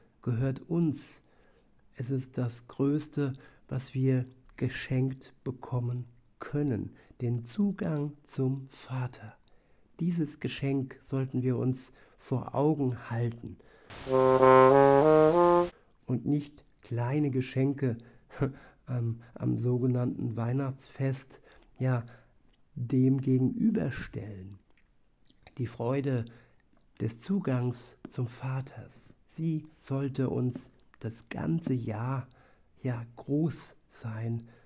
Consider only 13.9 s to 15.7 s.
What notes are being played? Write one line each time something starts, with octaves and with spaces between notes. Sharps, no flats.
C3
C3
C#3
D#3
F3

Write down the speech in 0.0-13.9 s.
gehört uns. Es ist das Größte, was wir geschenkt bekommen können, den Zugang zum Vater. Dieses Geschenk sollten wir uns vor Augen halten